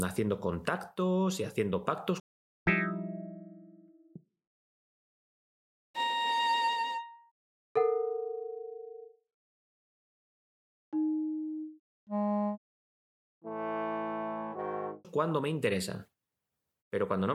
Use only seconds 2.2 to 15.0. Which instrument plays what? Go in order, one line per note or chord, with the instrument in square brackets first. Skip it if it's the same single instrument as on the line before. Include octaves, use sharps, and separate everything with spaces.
[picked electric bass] F3 G3 [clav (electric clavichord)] D#4 E4
[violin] A#5
[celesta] A4 A#4 F#5
D#4
[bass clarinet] G#3
[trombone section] A2 E3 A3
G#2 D#3 F#4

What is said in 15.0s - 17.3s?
cuando me interesa. Pero cuando no